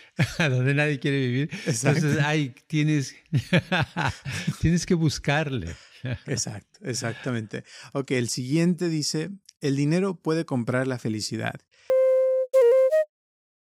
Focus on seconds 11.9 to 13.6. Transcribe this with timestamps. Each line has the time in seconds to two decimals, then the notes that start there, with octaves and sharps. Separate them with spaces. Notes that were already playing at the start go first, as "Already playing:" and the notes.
Already playing: C5
12.54 C5
12.62 A#4
12.72 C5
12.91 D#5